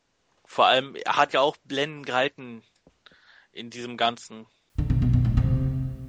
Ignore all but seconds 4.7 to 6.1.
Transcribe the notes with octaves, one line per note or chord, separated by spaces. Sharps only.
D3
C3
B2
B2
A2
C3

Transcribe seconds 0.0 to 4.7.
Vor allem, er hat ja auch blendend gehalten in diesem ganzen